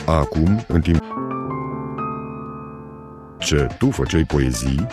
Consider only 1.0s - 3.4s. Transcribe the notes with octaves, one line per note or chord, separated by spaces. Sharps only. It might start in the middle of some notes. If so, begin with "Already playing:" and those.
Already playing: A3
C#6
C3
D6
D2
C6
A3
A3 D#6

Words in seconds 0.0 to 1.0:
acum, în timp